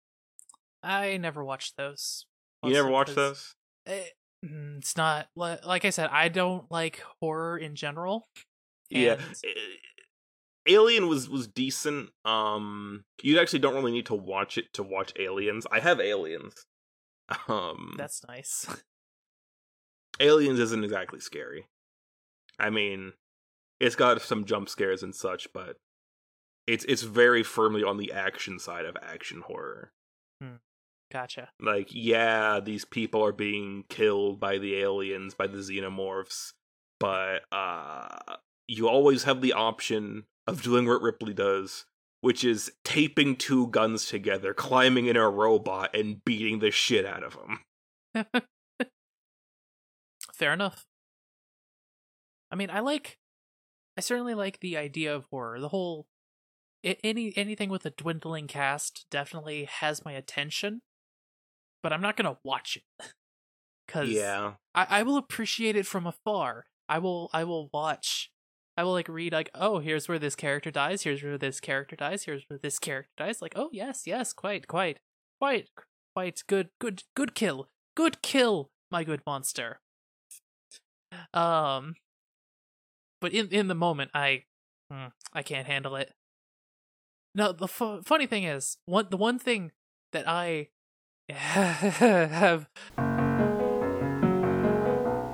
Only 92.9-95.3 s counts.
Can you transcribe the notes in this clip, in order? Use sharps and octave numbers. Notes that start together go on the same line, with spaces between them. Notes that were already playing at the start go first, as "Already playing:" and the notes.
F#1
F#1
G#3
B3
F#2
C#3
F#3
F#1
G#3
B3
B1